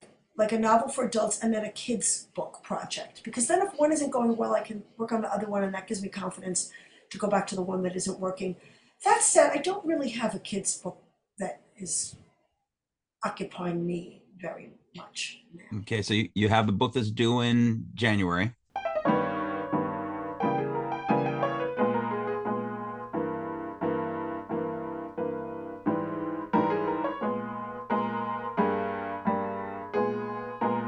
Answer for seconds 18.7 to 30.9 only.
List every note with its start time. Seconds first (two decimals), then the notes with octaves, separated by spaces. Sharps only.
18.76 G5
18.85 E5
18.95 D#5
19.05 G2 D#3 G3 B3 C#5
19.72 G2 D#3 G3 B3
20.40 C#3 E3 G3 A#3 G5
20.58 G#4
20.75 A#4
20.92 G5
21.08 C#3 E3 G3 A#3 G#5
21.26 G5
21.43 C#5
21.60 B4
21.77 A#2 G#3 B3 B4
21.94 A#4
22.11 G#4
22.27 G#4
22.45 A#2 G#3 B3 G#4
23.13 G2 E3 A#3
23.81 G2 E3 A#3
24.49 G2 E3 A#3
25.17 G2 E3 A#3 B4
25.86 G#2 E3 G3
26.53 G#2 E3 G3 A#4
26.70 G#4
26.87 A#4
27.04 C#5
27.21 A#2 G#3 B3
27.90 A#2 G#3 B3 A#4
28.57 G2 G3 A#3 G#4
29.25 G2 G3 A#3
29.94 A#2 G#3 B3 G#4
30.61 A#2 G#3 B3 A#4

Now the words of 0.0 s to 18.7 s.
like a novel for adults and then a kids book project, because then if one isn't going well, I can work on the other one, and that gives me confidence to go back to the one that isn't working. That said, I don't really have a kids book that is occupying me very much now. okay so you, you have the book that's due in january